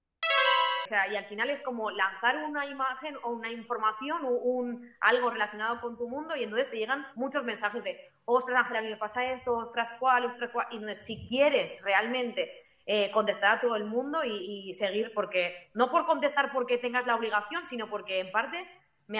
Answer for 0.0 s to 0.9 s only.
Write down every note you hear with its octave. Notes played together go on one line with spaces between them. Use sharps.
E5
C#5
C5
B5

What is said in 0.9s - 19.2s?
sea, y al final es como lanzar una imagen o una información o un, algo relacionado con tu mundo y entonces te llegan muchos mensajes de, ostras, Ángela, a mí me pasa esto, ostras, cuál, ostras, cuál. Y entonces, si quieres realmente eh, contestar a todo el mundo y, y seguir, porque no por contestar porque tengas la obligación, sino porque en parte me